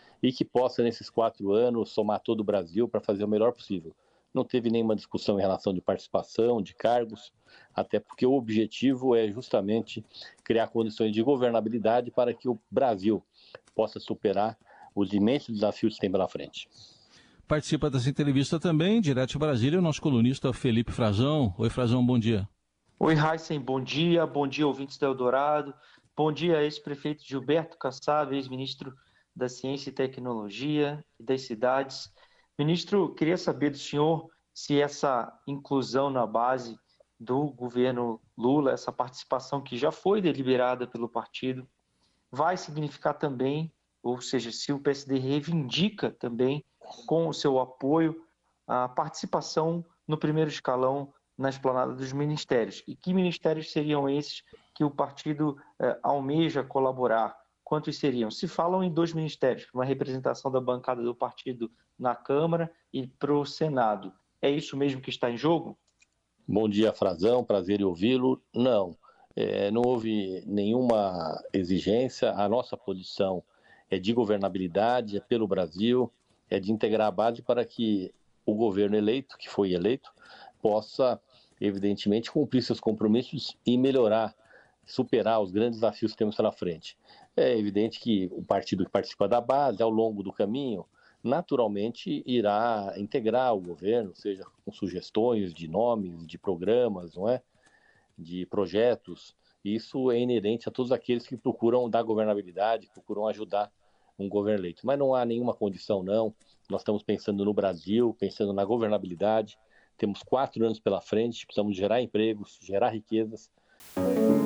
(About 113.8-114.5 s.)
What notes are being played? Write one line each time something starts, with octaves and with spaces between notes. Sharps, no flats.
F#2 C#4
B3
A3 C#4
D3 G#3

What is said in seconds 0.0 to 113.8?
e que possa, nesses quatro anos, somar todo o Brasil para fazer o melhor possível. Não teve nenhuma discussão em relação de participação, de cargos, até porque o objetivo é justamente criar condições de governabilidade para que o Brasil possa superar os imensos desafios que tem pela frente. Participa dessa entrevista também, direto de Brasília, o nosso colunista Felipe Frazão. Oi, Frazão, bom dia. Oi, Heisen, bom dia. Bom dia, ouvintes do Eldorado. Bom dia, ex-prefeito Gilberto Kassab, ex-ministro da Ciência e Tecnologia e das Cidades. Ministro, queria saber do senhor se essa inclusão na base do governo Lula, essa participação que já foi deliberada pelo partido, vai significar também, ou seja, se o PSD reivindica também com o seu apoio, a participação no primeiro escalão na esplanada dos ministérios. E que ministérios seriam esses que o partido eh, almeja colaborar? Quantos seriam? Se falam em dois ministérios, uma representação da bancada do partido na Câmara e para o Senado. É isso mesmo que está em jogo? Bom dia, Frazão, prazer em ouvi-lo. Não, é, não houve nenhuma exigência. A nossa posição é de governabilidade, é pelo Brasil, é de integrar a base para que o governo eleito, que foi eleito, possa, evidentemente, cumprir seus compromissos e melhorar, superar os grandes desafios que temos pela frente. É evidente que o partido que participa da base, ao longo do caminho, naturalmente irá integrar o governo, seja com sugestões de nomes, de programas, não é? de projetos. Isso é inerente a todos aqueles que procuram dar governabilidade, procuram ajudar um governo eleito. Mas não há nenhuma condição, não. Nós estamos pensando no Brasil, pensando na governabilidade. Temos quatro anos pela frente, precisamos gerar empregos, gerar riquezas